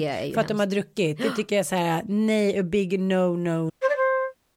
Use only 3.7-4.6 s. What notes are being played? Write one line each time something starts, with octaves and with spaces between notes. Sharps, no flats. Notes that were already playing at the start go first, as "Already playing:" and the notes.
C5
D5
C5